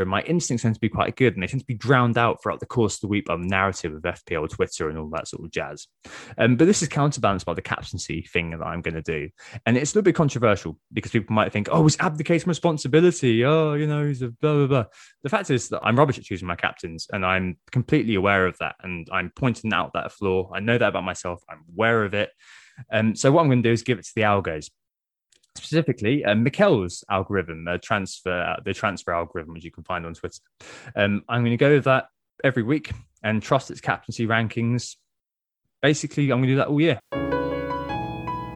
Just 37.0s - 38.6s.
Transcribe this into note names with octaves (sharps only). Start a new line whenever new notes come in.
D2 C#3 E3 C#5
B4
C#5
B5
B1 A2 E3 G#5
B5